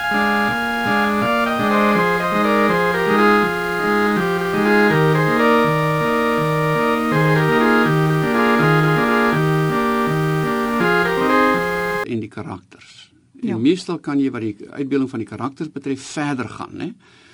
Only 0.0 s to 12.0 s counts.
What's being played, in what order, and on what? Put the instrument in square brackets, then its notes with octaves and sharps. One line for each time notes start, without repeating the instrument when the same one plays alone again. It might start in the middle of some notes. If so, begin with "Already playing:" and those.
Already playing: [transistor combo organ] F5 G#5
G#3 D4
A#2
G#3 D4
A#2 D5 F5
D#5 G5
G#3 D4
C5 D#5
F3 G#4 C5
C5 D#5
G#3 D#4
A#4 D5
F3 G#4 C5
G4 A#4
G#3 D#4
F4 G#4
F3
G#3 D#4
F3 G4
G4
G#3 D#4
F4 G#4
D#3 G4 A#4
G#4 C5
A#3 D#4
A#4 D5
D#3
A#3 D#4
D#3
A#3 D#4
D#3 G#4 C5
G#4
G4 A#4
A#3 D#4
F4 G#4
D#3 G4
G4
A#3 D4
F4 G#4
D#3 F4 G#4
F4 G#4
A#3 D4
F4 G#4
D#3 G4
A#3 D4
D#3
A#3 D4
F3 F4 G#4
G4 A#4
C4 D#4
G#4 C5
F3